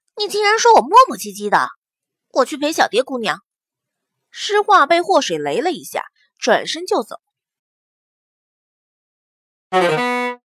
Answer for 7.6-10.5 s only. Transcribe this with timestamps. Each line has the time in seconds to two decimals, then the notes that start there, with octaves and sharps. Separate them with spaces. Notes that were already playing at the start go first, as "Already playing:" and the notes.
9.73 F#3
9.81 F3
9.88 D#3
9.96 B3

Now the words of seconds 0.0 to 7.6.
你竟然说我磨磨唧唧的！我去陪小蝶姑娘。诗画被祸水雷了一下，转身就走，